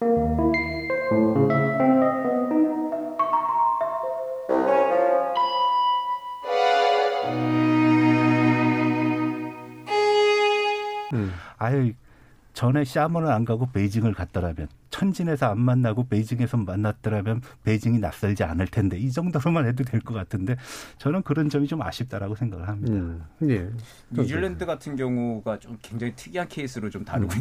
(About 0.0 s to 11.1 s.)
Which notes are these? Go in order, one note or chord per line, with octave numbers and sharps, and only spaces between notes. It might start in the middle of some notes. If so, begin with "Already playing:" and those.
A#3
D#2
E4
C7
C5
A2
C#3
E5
C4
D#5
B3
D#4
E5
C#6
A#5
C6
E5
C5
C2
C#4
F3
B5
G#4 B4 C#5 D5 F5 F#5
B2 D#4
G#4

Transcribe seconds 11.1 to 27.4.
음. 아유 전에 샤먼을 안 가고 베이징을 갔더라면 천진에서 안 만나고 베이징에서 만났더라면 베이징이 낯설지 않을 텐데 이 정도로만 해도 될 것 같은데 저는 그런 점이 좀 아쉽다라고 생각을 합니다. 음. 예. 뉴질랜드 같은 경우가 좀 굉장히 특이한 케이스로 좀 다루고 음.